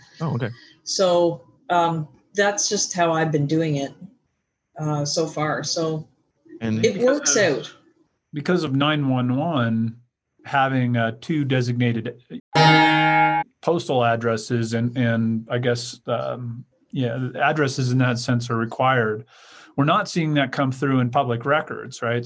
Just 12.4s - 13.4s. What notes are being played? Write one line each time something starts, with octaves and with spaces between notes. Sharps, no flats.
D#3 G#5